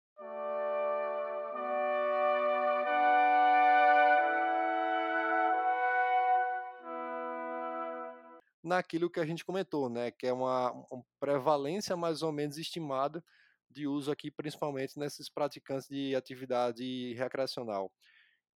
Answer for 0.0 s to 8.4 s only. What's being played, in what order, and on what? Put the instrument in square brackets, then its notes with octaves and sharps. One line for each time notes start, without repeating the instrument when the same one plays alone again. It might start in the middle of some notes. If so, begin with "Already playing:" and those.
[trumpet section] A3 F#4 D5
B3 F#4 D5
D4 B4 D5 F#5
E4 A4 F#5
F#4 B4 F#5
B3 E4 B4